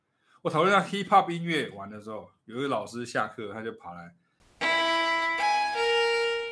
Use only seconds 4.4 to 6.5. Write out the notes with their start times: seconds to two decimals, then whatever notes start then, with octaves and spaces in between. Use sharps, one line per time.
4.60 E4
5.37 G#5
5.76 A#4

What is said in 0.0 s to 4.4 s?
我讨论到 hip hop 音乐完的时候，有一个老师下课，他就跑来